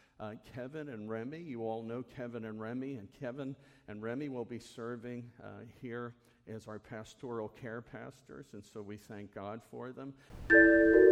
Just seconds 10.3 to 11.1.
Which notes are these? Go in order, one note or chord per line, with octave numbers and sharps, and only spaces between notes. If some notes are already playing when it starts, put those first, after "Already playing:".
E4 A4 D5 G6 A6
F#4 A#4 D5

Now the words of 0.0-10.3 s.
uh, Kevin and Remy. You all know Kevin and Remy, and Kevin and Remy will be serving uh, here as our pastoral care pastors, and so we thank God for them.